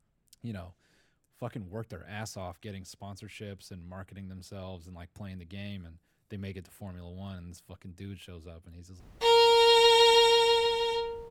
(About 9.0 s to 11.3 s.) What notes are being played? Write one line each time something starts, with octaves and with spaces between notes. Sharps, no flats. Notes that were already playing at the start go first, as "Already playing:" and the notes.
A#4